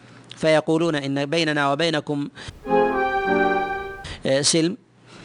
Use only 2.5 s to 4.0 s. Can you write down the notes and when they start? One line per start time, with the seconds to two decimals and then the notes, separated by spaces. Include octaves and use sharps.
2.67 F3 A3 C4 G#4 G#5
2.96 G4 G5
3.25 F#3 A#3 D4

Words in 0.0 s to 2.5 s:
فيقولون إن بيننا وبينكم